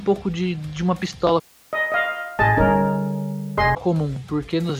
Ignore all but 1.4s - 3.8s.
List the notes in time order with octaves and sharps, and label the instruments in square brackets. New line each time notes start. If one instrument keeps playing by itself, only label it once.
[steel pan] D#5
D#5 F5
[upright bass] A1 [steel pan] G#4 D#5 A5
[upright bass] D3 G3 [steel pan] C#4 D#4 A#4
[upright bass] F1 [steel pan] G#4 D#5 C6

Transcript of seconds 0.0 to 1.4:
pouco de, de uma pistola